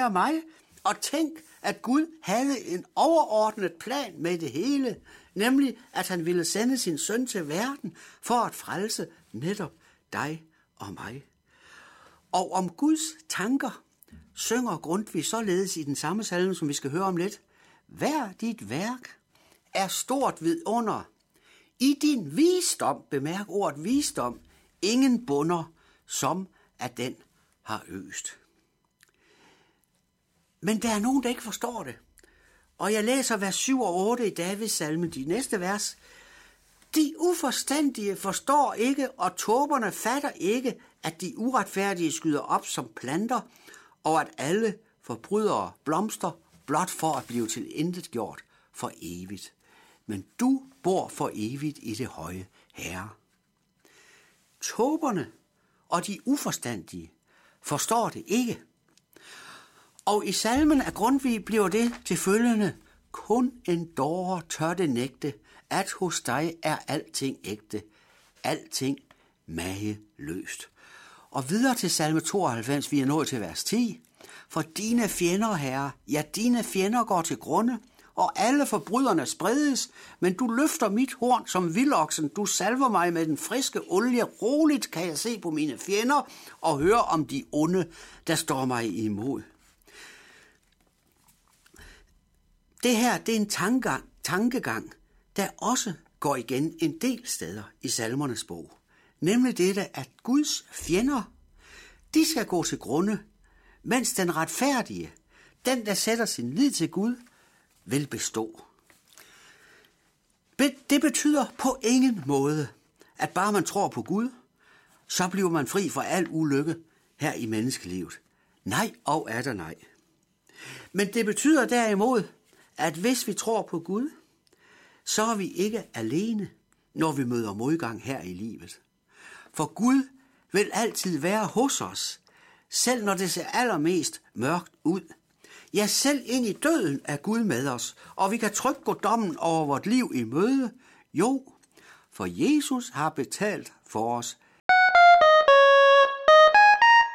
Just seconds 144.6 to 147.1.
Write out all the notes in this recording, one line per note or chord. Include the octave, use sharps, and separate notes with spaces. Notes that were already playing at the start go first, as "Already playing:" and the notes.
F#5
F5
D#5
C#5
D#5
G#5
A#5